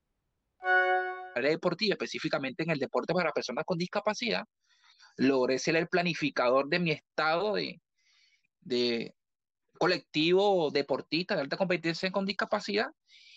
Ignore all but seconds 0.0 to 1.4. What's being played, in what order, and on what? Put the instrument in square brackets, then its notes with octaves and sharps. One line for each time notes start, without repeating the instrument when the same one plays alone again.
[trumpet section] F#4 C#5 F#5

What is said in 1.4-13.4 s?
área deportiva, específicamente en el deporte para personas con discapacidad, logré ser el planificador de mi estado de, de colectivo deportista de alta competencia con discapacidad,